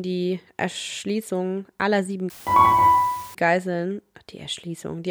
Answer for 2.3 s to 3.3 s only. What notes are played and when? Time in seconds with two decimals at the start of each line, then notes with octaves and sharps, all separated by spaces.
2.47 B5
2.56 C#6
2.65 B5
2.79 B5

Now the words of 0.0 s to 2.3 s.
die Erschließung aller sieben